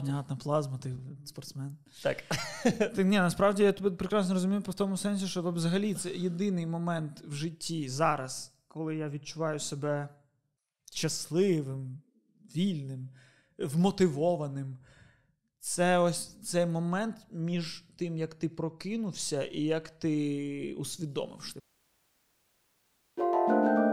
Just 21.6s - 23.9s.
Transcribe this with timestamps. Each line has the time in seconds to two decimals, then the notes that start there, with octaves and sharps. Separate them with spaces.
23.17 F4 G4 A4 C#5 F5 C6
23.33 D#5 E5 F#5 A5 B5
23.47 A3 A#3 D4 A#4 C5 F#6
23.63 A#3 D#4 A4 E5 G5 G6
23.74 A3 A#3 D#5 D6